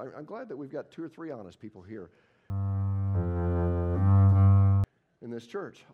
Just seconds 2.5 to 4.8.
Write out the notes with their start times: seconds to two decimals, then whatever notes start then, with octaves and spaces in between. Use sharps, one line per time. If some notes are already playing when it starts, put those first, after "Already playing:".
Already playing: G2
3.14 F2
3.95 G2
4.34 G2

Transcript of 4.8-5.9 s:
in this church.